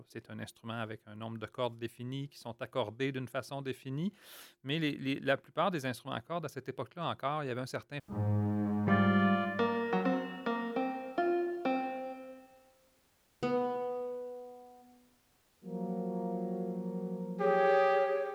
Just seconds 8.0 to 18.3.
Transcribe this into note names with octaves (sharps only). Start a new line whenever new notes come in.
G#2
G3 F4 D5
A#3
F#3
C4
A#3
C4
F4
C4
B3
F3 F#3 A#3
G4 G#4 C#5